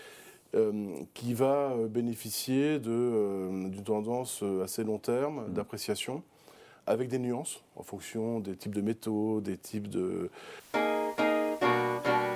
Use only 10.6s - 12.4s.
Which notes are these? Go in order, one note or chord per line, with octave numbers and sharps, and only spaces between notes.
A#3 D#4 G#4
A#3 D#4 G#4
B2 G3 A#3 D4 F#4
B2 G3 A#3 D4 F#4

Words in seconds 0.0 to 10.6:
Euh, qui va euh, bénéficier euh, d'une tendance assez long terme mm. d'appréciation, avec des nuances en fonction des types de métaux, des types de,